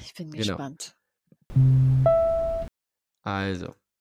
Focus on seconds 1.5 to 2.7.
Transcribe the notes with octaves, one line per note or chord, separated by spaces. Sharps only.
C3
E5